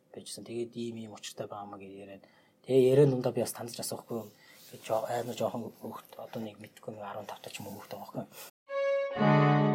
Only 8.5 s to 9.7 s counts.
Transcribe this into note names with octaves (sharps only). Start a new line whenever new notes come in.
C#5
D3 G#3 F#4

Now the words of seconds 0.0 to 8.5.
байжсэн. Тэгээд ийм ийм учиртай байгаамаа гэж яриад тэгээ яриан дундаа би бас тандж асуухгүй амар жоохон хүүхд одоо нэг мэдгүй 15 та ч юм хүүхд байгаа байхгүй.